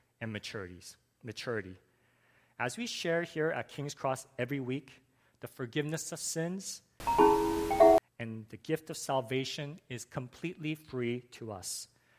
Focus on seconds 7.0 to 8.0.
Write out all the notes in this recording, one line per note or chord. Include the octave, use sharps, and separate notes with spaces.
A#5
C#4 E4 G#4 A5 B5
G5
E4 G#4 E5 F#5